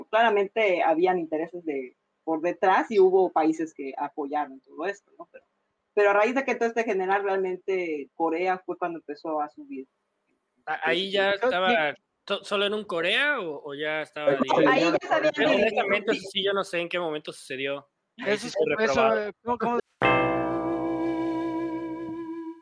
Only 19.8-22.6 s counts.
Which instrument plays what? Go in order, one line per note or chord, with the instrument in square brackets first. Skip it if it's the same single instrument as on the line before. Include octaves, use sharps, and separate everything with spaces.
[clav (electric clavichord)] B1 C3 C5 [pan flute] E4